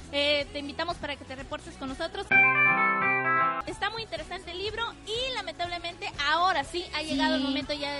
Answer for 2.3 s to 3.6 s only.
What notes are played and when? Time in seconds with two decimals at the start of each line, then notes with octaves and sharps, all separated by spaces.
2.31 C3 G5
2.43 C5
2.55 D5
2.65 E3 G3 C4
2.77 A4
3.02 C3 G4
3.25 E4
3.37 E3 C4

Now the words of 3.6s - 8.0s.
Está muy interesante el libro y lamentablemente ahora sí ha llegado el momento ya de